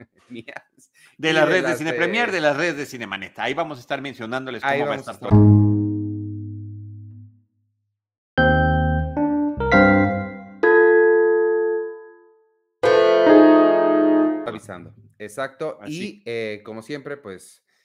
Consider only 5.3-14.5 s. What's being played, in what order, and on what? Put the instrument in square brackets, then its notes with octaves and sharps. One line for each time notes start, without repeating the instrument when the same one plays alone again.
[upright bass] G#2 B3
[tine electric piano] D#2 C4 G6
D4
C2 A#4
G2 C4 C5 F5 B6
[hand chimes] F4 A4 G#6
[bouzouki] F3 A3 [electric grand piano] B4
[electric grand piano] D#4 G#4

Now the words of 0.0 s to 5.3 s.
mías. De las redes de Cine Premier, de las redes de Cinemaneta. Ahí vamos a estar mencionándoles cómo va a estar, todo.